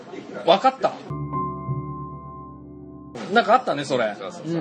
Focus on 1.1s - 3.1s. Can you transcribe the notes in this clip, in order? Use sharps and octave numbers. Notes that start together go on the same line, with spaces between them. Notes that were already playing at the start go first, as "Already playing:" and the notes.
Already playing: D2 C#3 C6 D6
F#3 C6
D2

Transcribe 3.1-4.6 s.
なんかあったねそれ。そうそうそうそう。